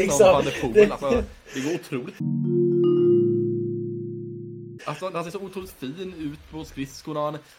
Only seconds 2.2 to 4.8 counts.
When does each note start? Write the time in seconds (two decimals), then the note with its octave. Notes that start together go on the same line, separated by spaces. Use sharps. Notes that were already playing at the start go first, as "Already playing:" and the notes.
Already playing: D3 F#3 A#3 D#4
2.44 F4
2.72 F4
2.84 D#4
2.97 A#2 G#3 F4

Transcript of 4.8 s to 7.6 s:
Alltså, han ser så otroligt fin ut på skridskorna. Han är